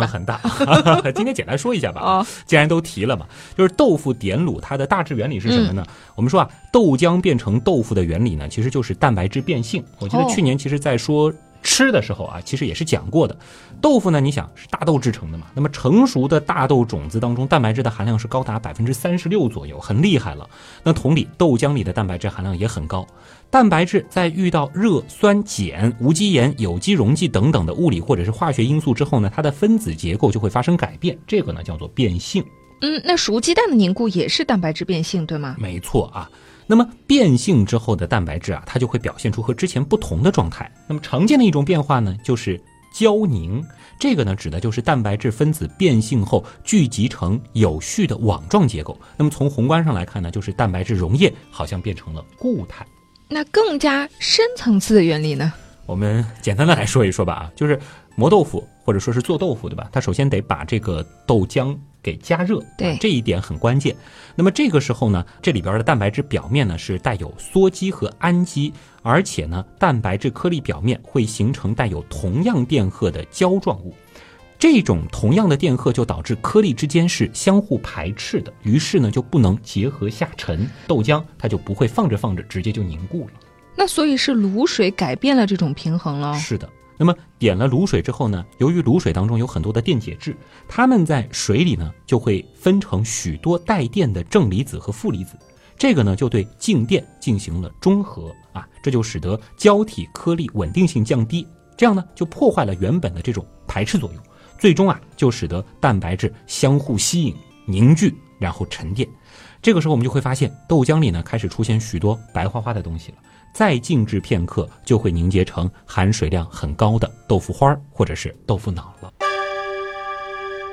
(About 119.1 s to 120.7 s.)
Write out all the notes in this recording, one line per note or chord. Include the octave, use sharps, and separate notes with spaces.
G4 D5 D6 G#6